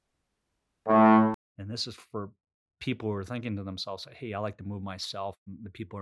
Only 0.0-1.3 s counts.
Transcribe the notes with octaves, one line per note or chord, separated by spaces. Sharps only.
A2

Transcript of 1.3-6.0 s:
and this is for people who are thinking to themselves, hey, I like to move myself and the people